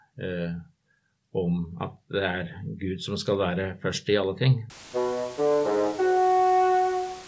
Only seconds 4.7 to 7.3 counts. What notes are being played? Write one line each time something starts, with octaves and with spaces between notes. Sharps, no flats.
B2
D3
G#2
F#4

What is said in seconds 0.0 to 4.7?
eh, om at det er Gud som skal være først i alle ting.